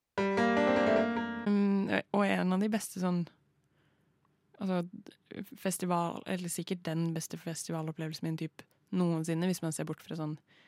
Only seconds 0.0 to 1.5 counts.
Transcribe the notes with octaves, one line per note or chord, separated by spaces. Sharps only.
G3
A#3
D4
C4
A#3
A3
A#3
A#3